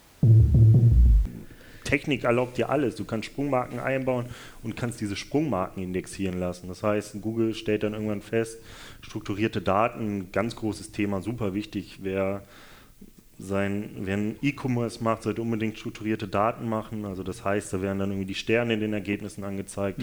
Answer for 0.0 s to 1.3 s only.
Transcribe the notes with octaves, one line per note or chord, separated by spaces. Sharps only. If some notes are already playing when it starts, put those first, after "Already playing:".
A2
C#2
A2
A#2
A#1
G1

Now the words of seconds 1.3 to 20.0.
Technik erlaubt dir alles. Du kannst Sprungmarken einbauen und kannst diese Sprungmarken indexieren lassen. Das heißt, Google stellt dann irgendwann fest, strukturierte Daten, ganz großes Thema, super wichtig. Wer sein, wer einen E-Commerce macht, sollte unbedingt strukturierte Daten machen. Also das heißt, da werden dann irgendwie die Sterne in den Ergebnissen angezeigt, mhm.